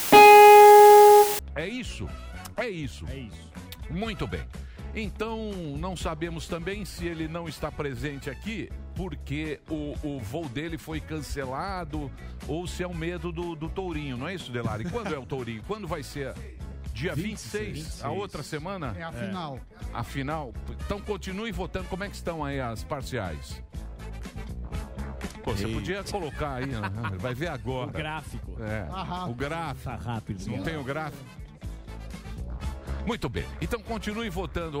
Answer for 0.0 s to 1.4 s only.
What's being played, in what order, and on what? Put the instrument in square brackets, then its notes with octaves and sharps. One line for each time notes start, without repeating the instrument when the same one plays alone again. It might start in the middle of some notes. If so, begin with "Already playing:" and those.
[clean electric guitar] G#4